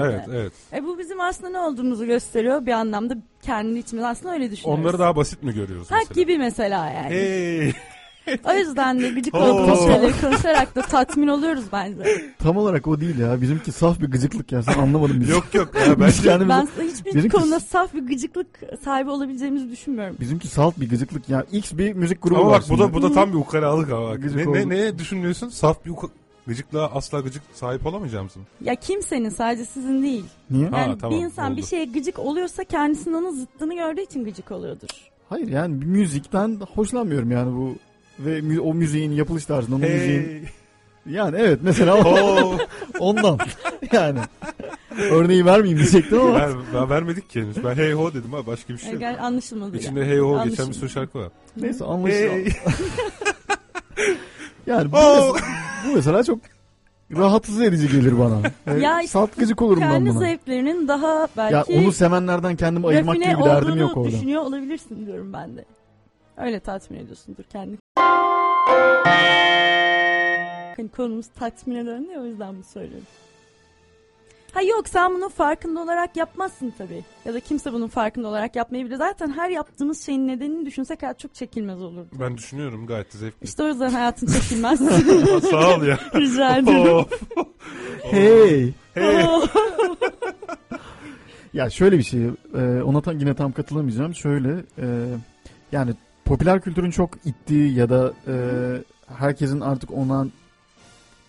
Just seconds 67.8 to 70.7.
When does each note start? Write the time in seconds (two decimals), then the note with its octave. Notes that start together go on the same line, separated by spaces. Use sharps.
67.97 F4 G4 C6
68.67 B3 C4 F4
69.05 D#3 F3 A#6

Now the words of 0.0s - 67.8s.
Evet evet. E bu bizim aslında ne olduğumuzu gösteriyor bir anlamda kendi içimiz aslında öyle düşünüyoruz. Onları daha basit mi görüyoruz mesela? gibi mesela yani. Hey. O yüzden de gıcık olduğumuz şeyleri konuşarak da tatmin oluyoruz bence. Tam olarak o değil ya. Bizimki saf bir gıcıklık ya. Sen anlamadın bizi. Yok yok ya bence Ben hiçbir Bizimki- konuda saf bir gıcıklık sahibi olabileceğimizi düşünmüyorum. Bizimki salt bir gıcıklık ya. X bir müzik grubu Ama var bak bu da bu da tam bir ukalalık ama bak. Gıcık Ne, ne, neye düşünüyorsun? Saf bir uka- gıcıklığa asla gıcık sahip olamayacak mısın? Ya kimsenin sadece sizin değil. Niye? Yani Ha, tamam, bir insan bir oldu. şeye gıcık oluyorsa kendisinin onun zıttını gördüğü için gıcık oluyordur. Hayır yani bir müzikten hoşlanmıyorum yani bu ve mü- o müziğin yapılış tarzından o müziğin Hey. yani evet mesela o- Oo. ondan yani örneği vermeyeyim diyecektim ama ben, ben vermedik ki henüz. Ben hey ho dedim ha başka bir şey yok. anlaşılmadı. İçinde yani. hey ho geçen Anlaşılmadı. bir sürü şarkı var. neyse anlaşılıyor. Hey. Yani bu, Oo. mesela, bu mesela çok rahatsız edici gelir bana. Ya işte Salt gıcık olurum ben Kendi buna. zevklerinin daha belki Ya onu sevenlerden kendimi ayırmak gibi bir derdim yok orada. düşünüyor olabilirsin diyorum ben de. Öyle tatmin ediyorsundur kendini.